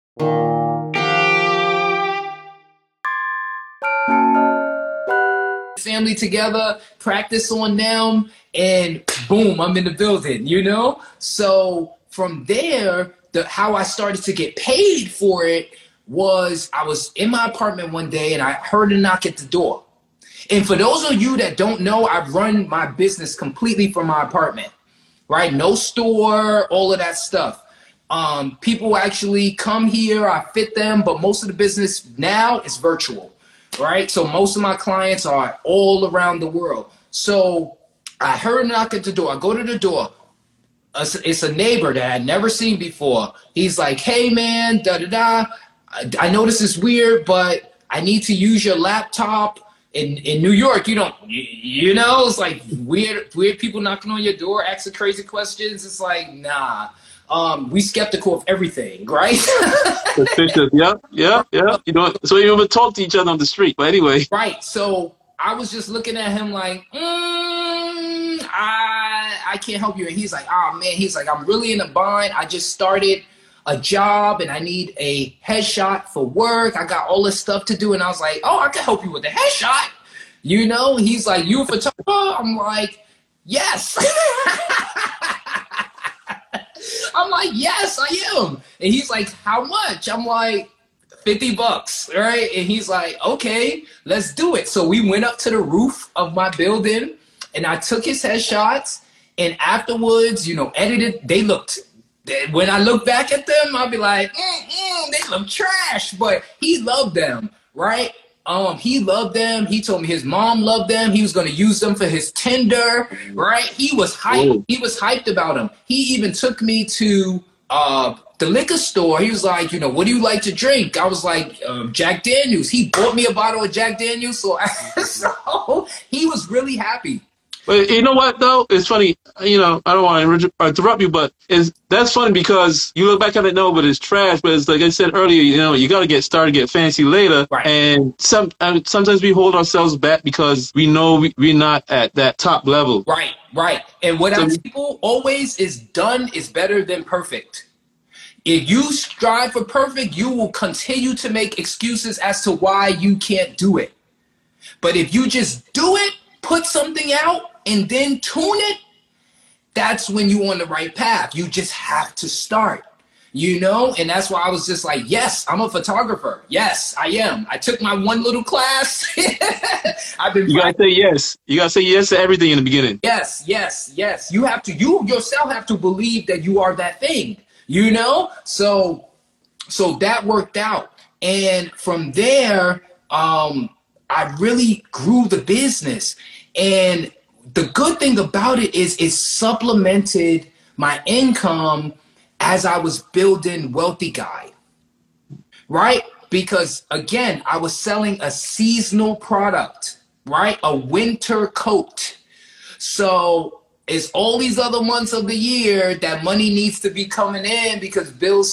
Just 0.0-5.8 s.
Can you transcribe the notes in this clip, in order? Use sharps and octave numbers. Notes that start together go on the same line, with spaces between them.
A#2 D#3
F3 G4 A#4 F5 F#5
C6 D6 G#6 A6
C#5 A5 F6 D7
A#3 C#4 F#4 G#5 A5 C#7
C#5 D#5 F6
G4 B4 F#5 B5 F#6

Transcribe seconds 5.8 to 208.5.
family together, practice on them, and boom, I'm in the building, you know? So from there, the how I started to get paid for it was I was in my apartment one day and I heard a knock at the door. And for those of you that don't know, I run my business completely from my apartment, right? No store, all of that stuff. Um, people actually come here, I fit them, but most of the business now is virtual, right? So most of my clients are all around the world. So I heard a knock at the door. I go to the door. It's a neighbor that I'd never seen before. He's like, hey man, da da da. I know this is weird, but I need to use your laptop. In, in New York, you don't, you, you know, it's like weird, weird people knocking on your door, asking crazy questions. It's like, nah, um, we skeptical of everything, right? Suspicious. Yep, yep, yep. You know, so you even talk to each other on the street. But anyway, right. So I was just looking at him like, mm, I, I can't help you. And he's like, oh man, he's like, I'm really in a bind. I just started a job and I need a headshot for work. I got all this stuff to do. And I was like, oh, I can help you with the headshot. You know, he's like, you a photographer? I'm like, yes. I'm like, yes, I am. And he's like, how much? I'm like, 50 bucks, right? And he's like, okay, let's do it. So we went up to the roof of my building and I took his headshots. And afterwards, you know, edited, they looked when I look back at them, I'll be like, mm, mm, they look trash, but he loved them, right? Um, he loved them. He told me his mom loved them. He was going to use them for his Tinder, right? He was hyped. He was hyped about them. He even took me to uh, the liquor store. He was like, you know, what do you like to drink? I was like, um, Jack Daniels. He bought me a bottle of Jack Daniels, so, so he was really happy. But you know what though? It's funny. You know, I don't want to interrupt you, but is that's funny because you look back at it, no, but it's trash. But it's like I said earlier, you know, you got to get started, get fancy later, right. and some and sometimes we hold ourselves back because we know we, we're not at that top level. Right, right. And what so, I people always is done is better than perfect. If you strive for perfect, you will continue to make excuses as to why you can't do it. But if you just do it, put something out, and then tune it, that's when you're on the right path. You just have to start, you know? And that's why I was just like, yes, I'm a photographer. Yes, I am. I took my one little class. I've been. You gotta say yes. You gotta say yes to everything in the beginning. Yes, yes, yes. You have to. You yourself have to believe that you are that thing. You know. So, so that worked out, and from there, um, I really grew the business, and the good thing about it is it supplemented my income as I was building Wealthy Guy, right? Because again, I was selling a seasonal product, right? A winter coat. So it's all these other months of the year that money needs to be coming in because bills